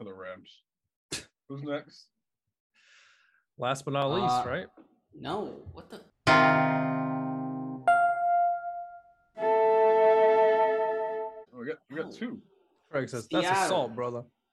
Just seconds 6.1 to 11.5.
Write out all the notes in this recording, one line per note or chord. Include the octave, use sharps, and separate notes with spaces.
C3 D#3 D#4 F4
F5
A4 E5